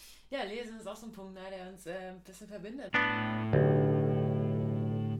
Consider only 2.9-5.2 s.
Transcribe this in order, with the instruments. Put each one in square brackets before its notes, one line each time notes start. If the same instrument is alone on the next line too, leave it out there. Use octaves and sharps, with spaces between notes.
[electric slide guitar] A2 A5 [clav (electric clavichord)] B3 D4
[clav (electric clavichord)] B1 [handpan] D3 G4